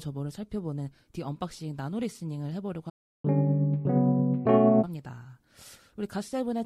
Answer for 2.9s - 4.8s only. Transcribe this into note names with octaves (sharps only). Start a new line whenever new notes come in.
D3 G3 C#4
C#3 F#3 B3
B2 A3 C#4 F#4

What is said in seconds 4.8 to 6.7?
합니다. 우리 갓세븐의